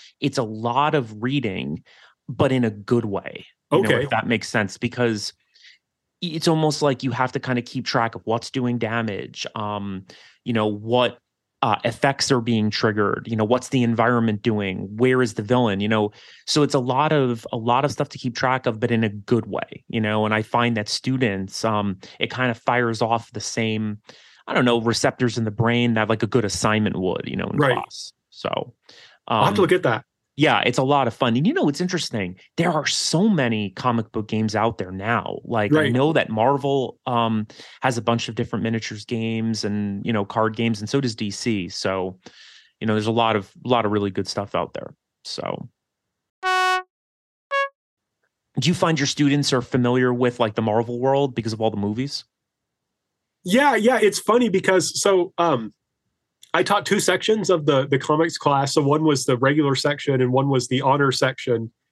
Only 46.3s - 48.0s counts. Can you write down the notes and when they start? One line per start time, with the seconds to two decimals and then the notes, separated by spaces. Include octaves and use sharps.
46.45 F#4
47.52 C#5